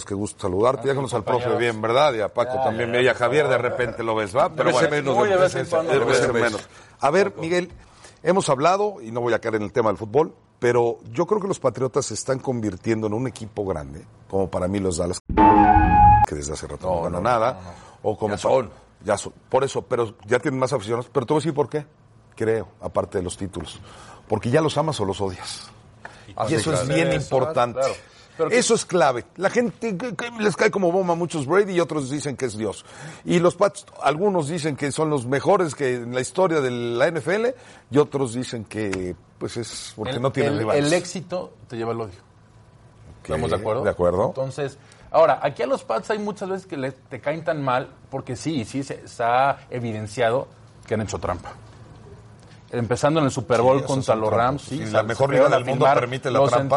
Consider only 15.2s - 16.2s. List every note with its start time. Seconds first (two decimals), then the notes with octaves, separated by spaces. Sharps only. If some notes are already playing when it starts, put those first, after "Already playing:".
15.30 F#2
15.37 G#2 A5
15.56 A2 G#5
15.64 F#5
15.72 F#2 G#5
15.84 F2
15.94 G#2
16.02 A2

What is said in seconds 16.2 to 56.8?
que desde hace rato no, No, ganó no, nada. no. O como Ya son. Ya son. Por eso, pero ya tienen más aficionados. Pero te voy a decir por qué. Creo, aparte de los títulos. Porque ya los amas o los odias. Y eso claro. es bien Eso, importante. claro. Eso es clave. La gente les cae como bomba a muchos Brady y otros dicen que es Dios. Y los Pats, algunos dicen que son los mejores que en la historia de la NFL y otros dicen que pues es porque el, no tienen el- rivales. el éxito te lleva al odio. ¿Estamos de acuerdo? de acuerdo. Entonces, ahora, aquí a los Pats hay muchas veces que le- te caen tan mal porque sí, sí se, se ha evidenciado que han hecho trampa. Empezando en el Super Bowl Sí, contra los. Rams, sí, se- la mejor liga del mundo permite la los trampa.